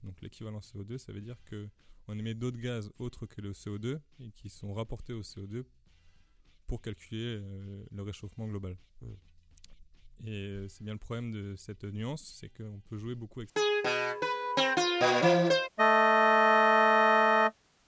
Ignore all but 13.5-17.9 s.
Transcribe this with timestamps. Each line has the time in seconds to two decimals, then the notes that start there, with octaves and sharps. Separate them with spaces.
13.56 G#4
13.84 B2
14.22 B4
14.57 C4
14.77 F4
15.01 A#2
15.22 E3
15.50 C5
15.79 A3 D#5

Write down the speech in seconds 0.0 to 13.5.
Donc l'équivalent CO2, ça veut dire que on émet d'autres gaz autres que le CO2 et qui sont rapportés au CO2 pour calculer euh, le réchauffement global. Et euh, c'est bien le problème de cette nuance, c'est qu'on peut jouer beaucoup avec